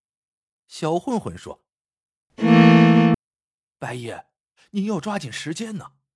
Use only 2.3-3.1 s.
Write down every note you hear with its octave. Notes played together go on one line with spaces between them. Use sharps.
E3 A3 A#3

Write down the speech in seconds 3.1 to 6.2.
：“白爷，您要抓紧时间呢，